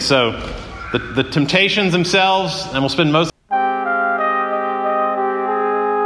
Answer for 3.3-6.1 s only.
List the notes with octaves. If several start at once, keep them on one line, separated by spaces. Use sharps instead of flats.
G#3 C4 G4 G5
F5
D#5
D#5
D#5
G4
G#4